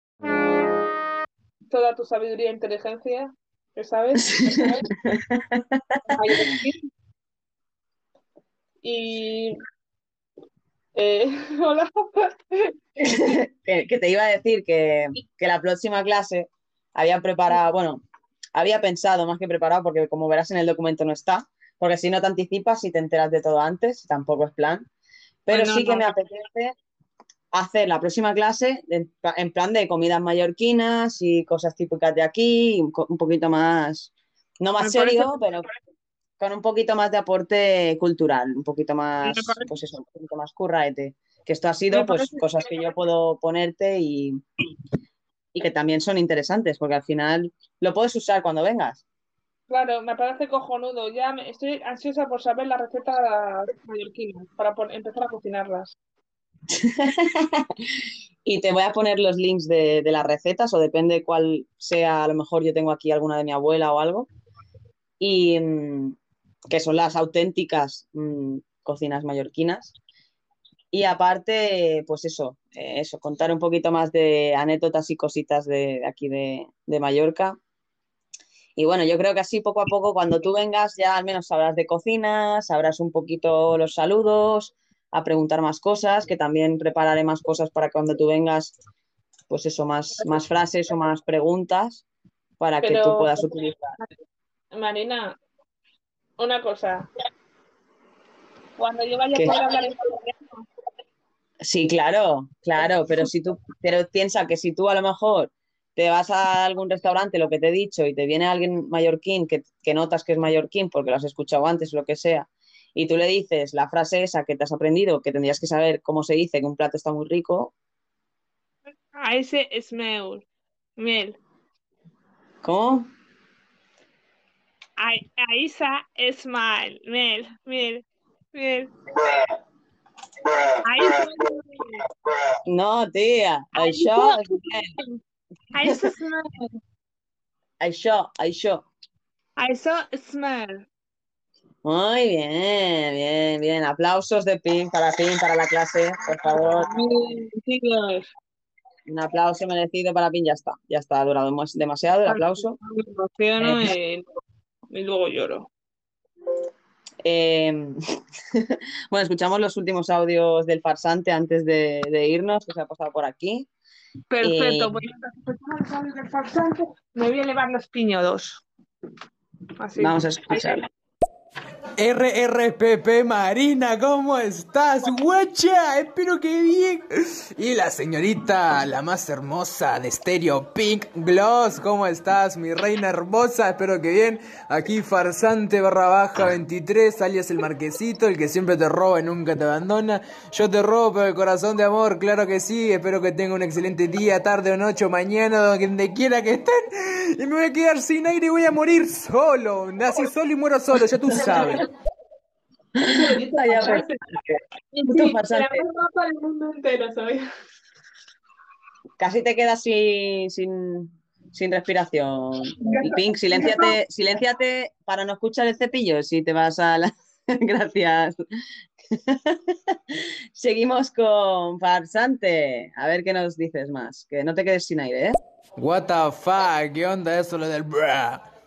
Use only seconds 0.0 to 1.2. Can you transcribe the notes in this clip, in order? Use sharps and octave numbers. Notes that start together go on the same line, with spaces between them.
G#2 F3 G#3 D4
D#4